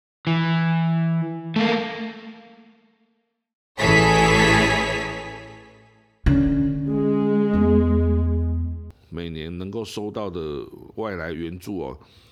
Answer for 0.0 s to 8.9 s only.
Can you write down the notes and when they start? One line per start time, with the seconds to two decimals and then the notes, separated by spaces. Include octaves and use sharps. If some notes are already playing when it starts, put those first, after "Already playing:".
0.27 E3
1.56 A3 A#3
3.79 A1 E3 G#4 A4 C#5 B6
6.26 D3 C#4
6.90 G#3
7.54 E2 A3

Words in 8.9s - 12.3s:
每年能够收到的外来援助哦，